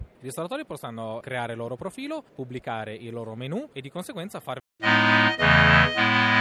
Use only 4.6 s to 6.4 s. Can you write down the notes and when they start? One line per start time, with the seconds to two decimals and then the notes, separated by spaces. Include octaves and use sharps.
4.82 A2 G#3 B3 D#4 D#5
5.38 E2 C#3 E3 A3 D#5
5.96 A2 G#3 B3 E4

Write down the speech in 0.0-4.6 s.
I ristoratori possono creare il loro profilo, pubblicare il loro menù e di conseguenza far